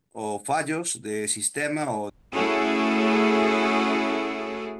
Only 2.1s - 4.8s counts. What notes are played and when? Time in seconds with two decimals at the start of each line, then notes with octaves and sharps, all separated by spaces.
2.33 A3 C#4 E4 F#4 G#4 A4